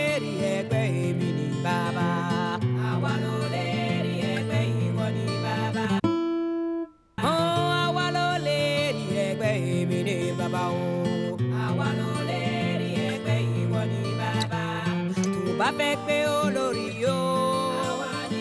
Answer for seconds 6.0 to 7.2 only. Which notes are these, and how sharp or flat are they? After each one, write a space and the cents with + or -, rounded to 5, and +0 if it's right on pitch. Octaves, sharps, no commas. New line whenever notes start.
E4 +20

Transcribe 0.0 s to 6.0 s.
rí ẹgbẹ́ èmi ní bàbá. àwa ló lè rí ẹgbẹ́ ìwọ ní bàbá.